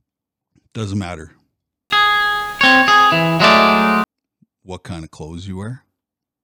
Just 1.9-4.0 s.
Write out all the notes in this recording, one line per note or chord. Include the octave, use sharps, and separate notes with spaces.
G#4
C4 C#5
G#4
E3
F#3 G#3 A3 D5